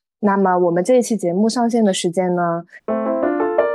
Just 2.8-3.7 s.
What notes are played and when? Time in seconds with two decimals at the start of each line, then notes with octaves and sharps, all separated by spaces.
2.88 A3 C4
3.05 C4 E4
3.23 D4 F4
3.40 F4 A4
3.58 A#4 D5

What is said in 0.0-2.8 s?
那么我们这一期节目上线的时间呢？